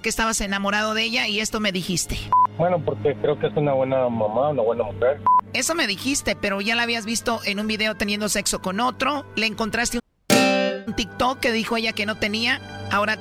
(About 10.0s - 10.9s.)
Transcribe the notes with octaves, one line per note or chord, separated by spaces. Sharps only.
G3 C4